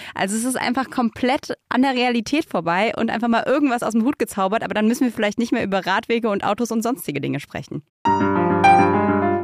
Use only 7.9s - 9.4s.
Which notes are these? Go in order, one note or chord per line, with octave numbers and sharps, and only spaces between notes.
G2 A#5
G2
F3
G2
F3 G5
G2
G#3
G2
F4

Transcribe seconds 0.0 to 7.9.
Also es ist einfach komplett an der Realität vorbei und einfach mal irgendwas aus dem Hut gezaubert, aber dann müssen wir vielleicht nicht mehr über Radwege und Autos und sonstige Dinge sprechen.